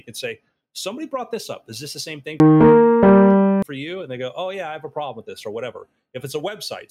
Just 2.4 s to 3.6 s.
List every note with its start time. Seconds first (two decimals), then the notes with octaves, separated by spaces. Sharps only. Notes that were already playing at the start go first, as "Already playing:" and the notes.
Already playing: D#3
2.60 A#3
3.03 G3